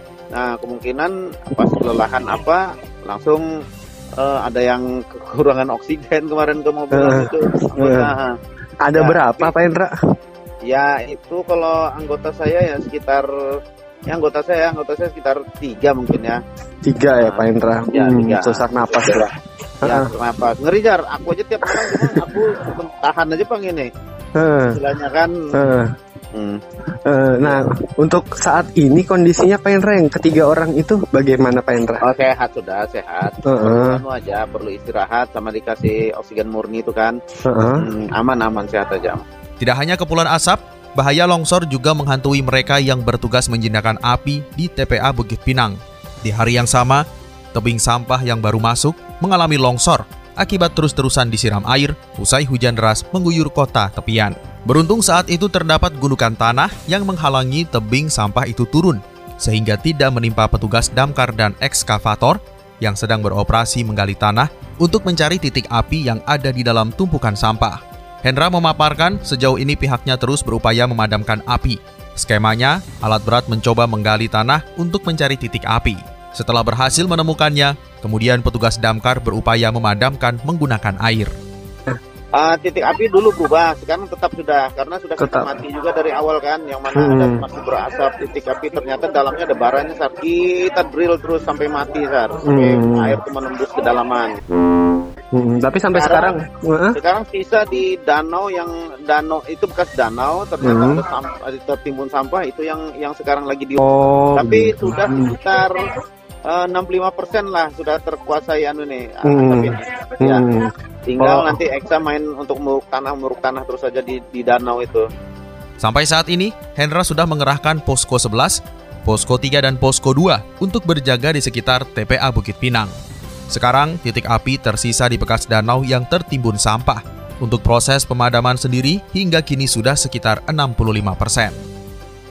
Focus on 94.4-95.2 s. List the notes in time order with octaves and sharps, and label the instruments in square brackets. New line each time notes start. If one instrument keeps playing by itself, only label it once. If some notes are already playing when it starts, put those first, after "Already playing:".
[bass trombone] F2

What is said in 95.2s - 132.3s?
Hmm. Tapi sampai sekarang, sekarang, sekarang sisa di danau yang danau itu bekas danau ternyata hmm. sampah, tertimbun sampah itu yang yang sekarang lagi di. Oh, tapi gitu. sudah sekitar uh, 65 persen lah sudah terkuasai anu nih. Hmm. Tapi, ya. Tinggal oh. nanti Eksa main untuk muruk tanah, muruk tanah terus saja di, di danau itu. Sampai saat ini, Hendra sudah mengerahkan posko 11, posko 3 dan posko 2 untuk berjaga di sekitar TPA Bukit Pinang. Sekarang, titik api tersisa di bekas danau yang tertimbun sampah. Untuk proses pemadaman sendiri hingga kini sudah sekitar 65 persen.